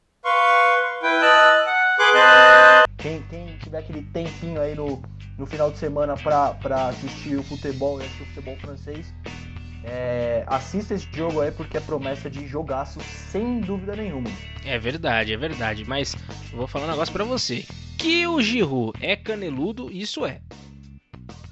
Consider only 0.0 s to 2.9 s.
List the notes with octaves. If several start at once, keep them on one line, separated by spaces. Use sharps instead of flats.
B4 F5 C6 C#6
E4 B4 G5
D#5 A5 E6 F#6
F#5
G#4 B4 C6 D6 F#6
C4 B4 D#5 A5 C6 F#6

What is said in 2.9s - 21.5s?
quem, quem tiver aquele tempinho aí no, no final de semana para assistir o futebol e assistir o futebol francês, é, assista esse jogo aí porque é promessa de jogaço sem dúvida nenhuma. É verdade, é verdade. Mas vou falar um negócio para você. Que o Giroud é caneludo, isso é.